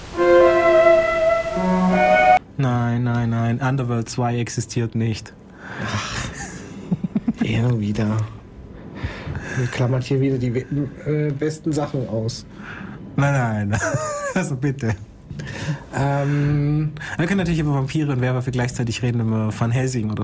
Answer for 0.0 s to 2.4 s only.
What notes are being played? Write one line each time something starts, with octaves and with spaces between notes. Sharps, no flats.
F4 C5
E5
F#3
D#5 F#5